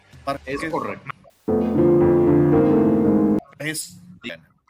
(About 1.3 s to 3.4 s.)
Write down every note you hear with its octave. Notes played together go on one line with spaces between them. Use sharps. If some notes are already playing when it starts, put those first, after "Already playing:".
F2 A3 B3
D3 F3
F2
D3 F3
G#2 A#3 C4
A3
E3
G#2 G#3 A#3